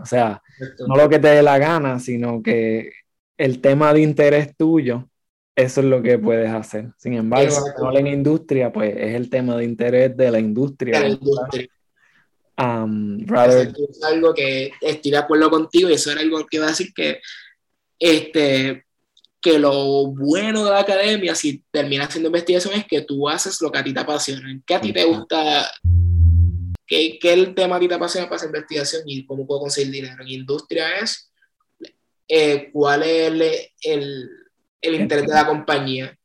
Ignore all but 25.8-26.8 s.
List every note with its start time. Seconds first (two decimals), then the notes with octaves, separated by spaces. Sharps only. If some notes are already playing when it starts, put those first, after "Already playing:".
25.84 F2
26.17 E2
26.34 F2